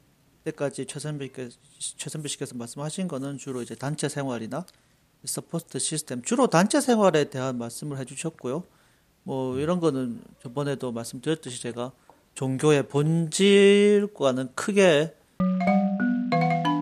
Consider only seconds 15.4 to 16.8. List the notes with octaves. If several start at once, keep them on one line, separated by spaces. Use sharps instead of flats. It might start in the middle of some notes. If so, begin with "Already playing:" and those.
Already playing: F#3
F5
G3 F#5
B3
E3 F5
F#5
F5
D4 B5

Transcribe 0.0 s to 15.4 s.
때까지 최선비 씨께서 말씀하신 거는 주로 이제 단체 생활이나 support system, 주로 단체 생활에 대한 말씀을 해주셨고요. 뭐 이런 거는 저번에도 말씀드렸듯이 제가 종교의 본질과는 크게